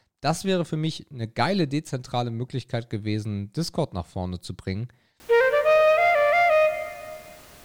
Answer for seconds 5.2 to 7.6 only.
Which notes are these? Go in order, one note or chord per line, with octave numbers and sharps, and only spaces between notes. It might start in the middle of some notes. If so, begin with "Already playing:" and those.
A#4
C5
D5
D#5
F5
D5
F5
D#5